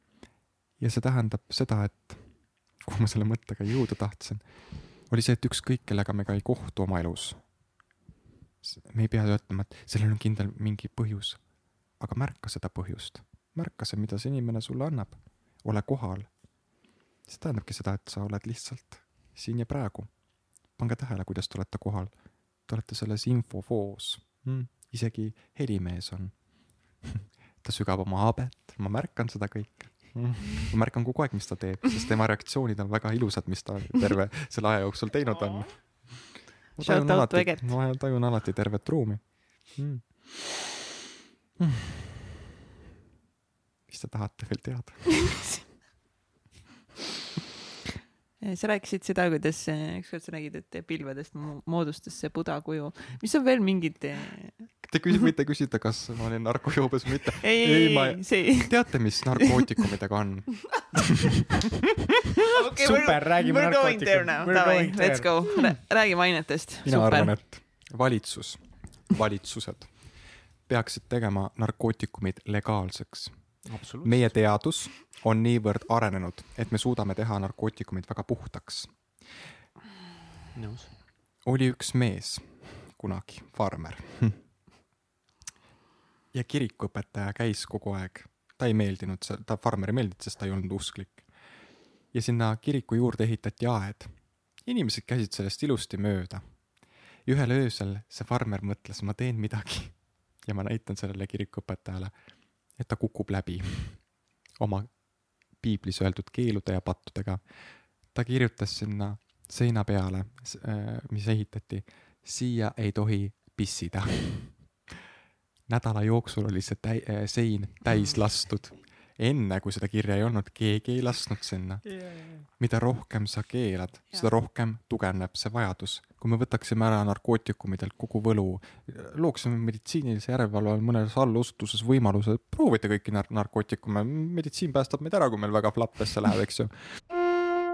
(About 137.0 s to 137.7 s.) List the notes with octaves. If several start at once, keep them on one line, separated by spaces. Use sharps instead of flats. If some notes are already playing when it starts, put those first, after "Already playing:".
F4